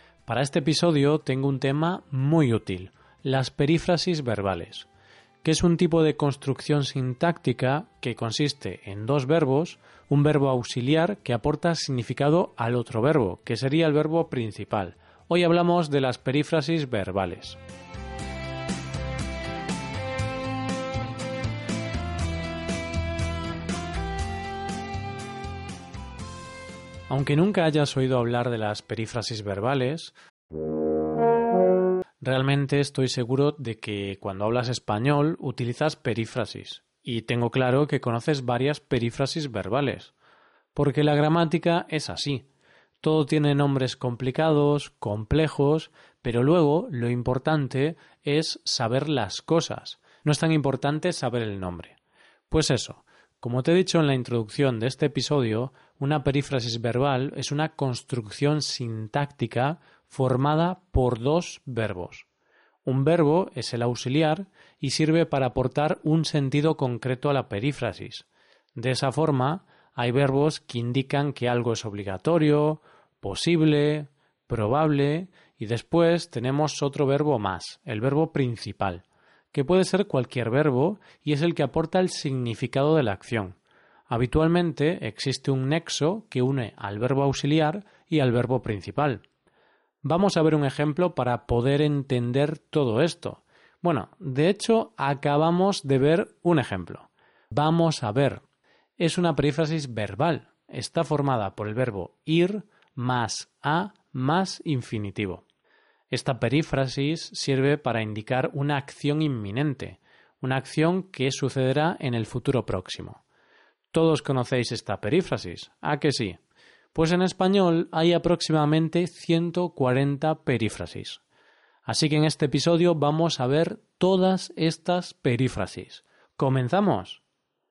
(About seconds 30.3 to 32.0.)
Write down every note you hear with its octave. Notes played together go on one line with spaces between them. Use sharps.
D#2
A#3
F#3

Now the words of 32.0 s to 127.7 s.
realmente estoy seguro de que cuando hablas español utilizas perífrasis. Y tengo claro que conoces varias perífrasis verbales, porque la gramática es así. Todo tiene nombres complicados, complejos, pero luego lo importante es saber las cosas. No es tan importante saber el nombre. Pues eso, como te he dicho en la introducción de este episodio, una perífrasis verbal es una construcción sintáctica formada por dos verbos. Un verbo es el auxiliar y sirve para aportar un sentido concreto a la perífrasis. De esa forma, hay verbos que indican que algo es obligatorio, posible, probable, y después tenemos otro verbo más, el verbo principal, que puede ser cualquier verbo y es el que aporta el significado de la acción. Habitualmente existe un nexo que une al verbo auxiliar y al verbo principal. Vamos a ver un ejemplo para poder entender todo esto. Bueno, de hecho, acabamos de ver un ejemplo. Vamos a ver. Es una perífrasis verbal. Está formada por el verbo ir más a más infinitivo. Esta perífrasis sirve para indicar una acción inminente, una acción que sucederá en el futuro próximo. Todos conocéis esta perífrasis, ¿a que sí? Pues en español hay aproximadamente 140 perífrasis. Así que en este episodio vamos a ver todas estas perífrasis. ¿Comenzamos?